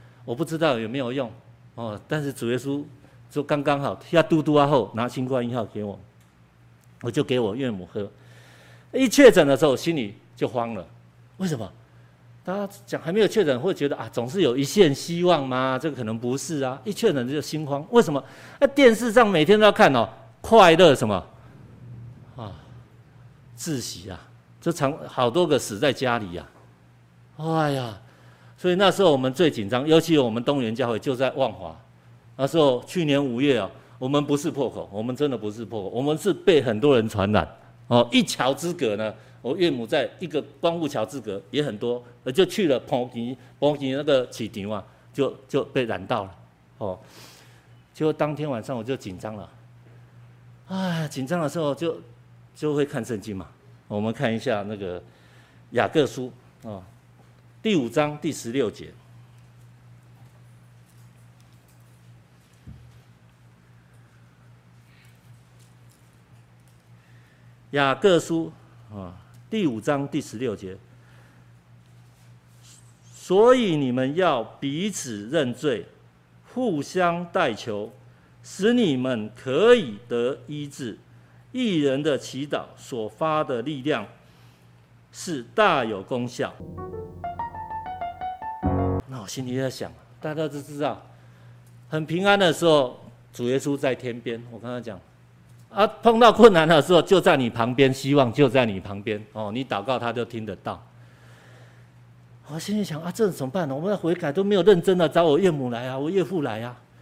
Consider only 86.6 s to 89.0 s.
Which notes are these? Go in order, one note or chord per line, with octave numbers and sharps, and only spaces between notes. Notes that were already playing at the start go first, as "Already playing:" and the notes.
Already playing: F#1 F2 D#3
F#4
A4
F5
A#5
A5
A5
F#5
F5
F#5
A5
F#1 F#2 C#3 F#3 F#5
F5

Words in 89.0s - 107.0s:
那我心里在想，大家都知道，很平安的时候，主耶稣在天边。我刚刚讲。啊，碰到困难的时候就在你旁边，希望就在你旁边哦。你祷告他就听得到。我心里想啊，这怎么办呢？我们要悔改都没有认真的找我岳母来啊，我岳父来啊。